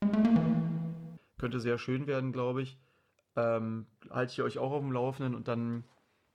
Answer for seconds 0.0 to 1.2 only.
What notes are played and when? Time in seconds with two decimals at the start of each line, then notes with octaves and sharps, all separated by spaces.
0.02 G#3
0.13 A3
0.25 A#3
0.36 E3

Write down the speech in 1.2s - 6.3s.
könnte sehr schön werden, glaube ich. Ähm, halte ich euch auch auf dem Laufenden und dann